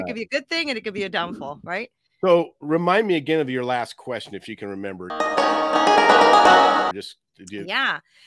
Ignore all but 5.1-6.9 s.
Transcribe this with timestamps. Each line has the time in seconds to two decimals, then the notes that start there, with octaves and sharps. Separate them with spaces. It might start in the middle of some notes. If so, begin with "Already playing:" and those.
Already playing: D#3 A#3
5.20 D#5
5.37 D#3 A#3 C#4 C#5
5.73 D#3 A#3 C#4
5.87 G#4
5.98 A#4
6.09 D#3 A#3 C#4 B4
6.21 A#4
6.33 G#4
6.45 D#3 F#3 C#4 F#4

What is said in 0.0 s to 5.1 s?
it could be a good thing and it could be a downfall, right? So remind me again of your last question, if you can remember.